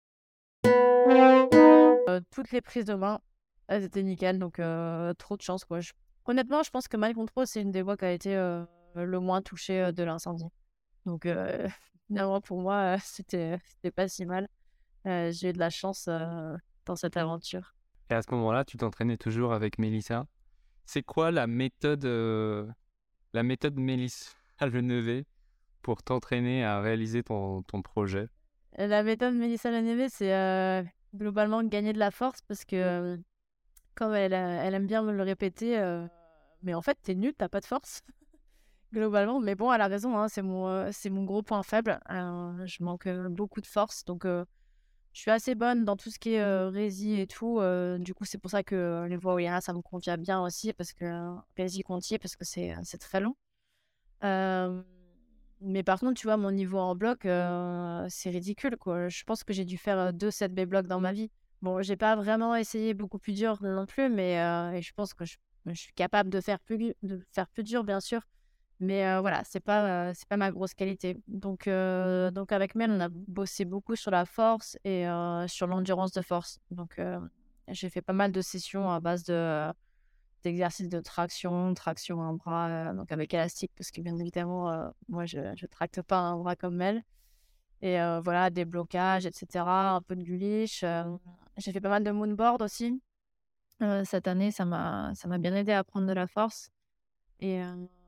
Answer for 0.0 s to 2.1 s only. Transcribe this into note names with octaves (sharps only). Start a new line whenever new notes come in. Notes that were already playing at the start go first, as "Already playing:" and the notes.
B3
C4
B3 D#4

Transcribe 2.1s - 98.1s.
toutes les prises de main, elles étaient nickel, donc trop de chance. Quoi. Honnêtement, je pense que Mind Control, c'est une des voies qui a été euh, le moins touchée euh, de l'incendie. Donc, euh, finalement, pour moi, c'était pas si mal. J'ai eu de la chance dans cette aventure. Et à ce moment-là, tu t'entraînais toujours avec Mélissa. C'est quoi la méthode, la méthode Mélissa Lenevé pour t'entraîner à réaliser ton, ton, projet? La méthode Mélissa Lenevé, c'est globalement gagner de la force parce que comme elle, elle aime bien me le répéter, mais en fait, t'es nul, t'as pas de force, globalement. Mais bon, elle a raison, hein, c'est mon, c'est mon gros point faible. je manque beaucoup de force, donc je suis assez bonne dans tout ce qui est rési et tout. du coup, c'est pour ça que les voies OIRA, ça me convient bien aussi, parce que rési Contier, parce que c'est, très long. mais par contre, tu vois, mon niveau en bloc, c'est ridicule, quoi. Je pense que j'ai dû faire deux 7B blocs dans ma vie. Bon, j'ai pas vraiment essayé beaucoup plus dur non plus, mais je pense que je, suis capable de faire plus, de faire plus dur, bien sûr. Mais voilà, c'est pas, c'est pas ma grosse qualité. Donc, donc avec Mel, on a bossé beaucoup sur la force et sur l'endurance de force. Donc, j'ai fait pas mal de sessions à base de d'exercices de traction, traction un bras, donc avec élastique, parce que bien évidemment, moi, je ne tracte pas un bras comme Mel. Et voilà, des blocages, etc. Un peu de guliche. j'ai fait pas mal de moonboard aussi. Cette année, ça m'a bien aidé à prendre de la force. Et